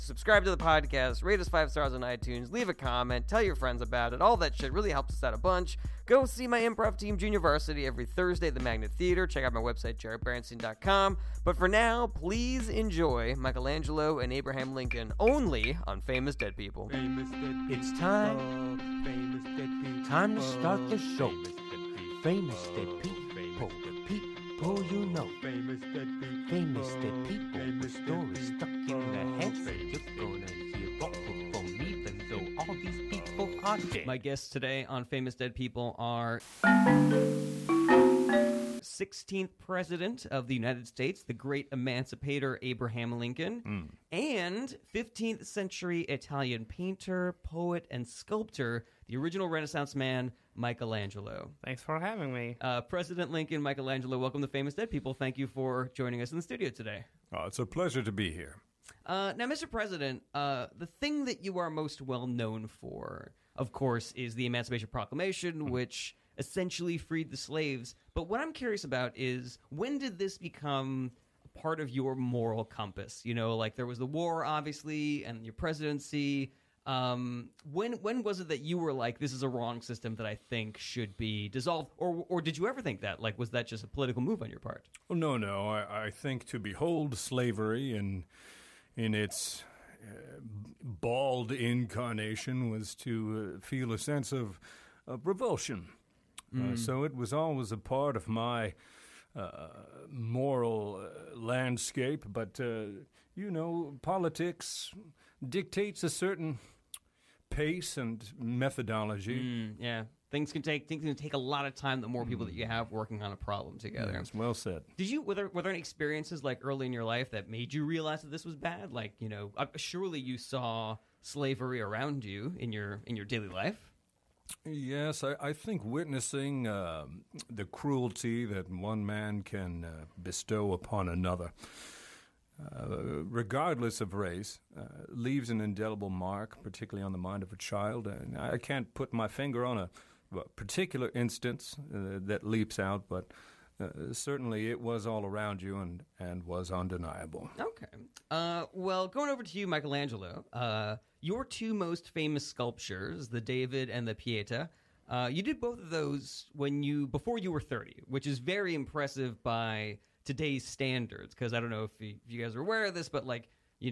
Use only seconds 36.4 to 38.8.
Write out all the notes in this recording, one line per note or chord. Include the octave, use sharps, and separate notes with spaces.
G3 A#3 B3
D3 A#3 D4
A4 C5
E4
B3 C4 F#4 C5 F5 A#5
A#3 D5